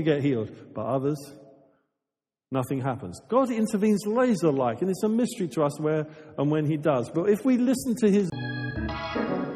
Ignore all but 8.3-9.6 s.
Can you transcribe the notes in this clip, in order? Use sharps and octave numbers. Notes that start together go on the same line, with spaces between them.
B2 D3 G#5
D2 A2 D#4 E4
E5 G#5 B5 C#6 D#6 F6
A3 B3 C#4 D#4 G#4 A#4
D3 F#3 B3 C#4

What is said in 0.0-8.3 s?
get healed, but others nothing happens. God intervenes laser like, and it's a mystery to us where and when He does. But if we listen to His